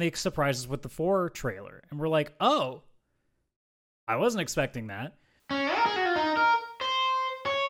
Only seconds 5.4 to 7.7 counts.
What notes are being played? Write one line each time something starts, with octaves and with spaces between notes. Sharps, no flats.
C#4
A#4
G#4
F#4
F4
D#4
A#4
C5
C#5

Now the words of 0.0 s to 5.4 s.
they surprised us with the 4 trailer. And we're like, oh, I wasn't expecting that.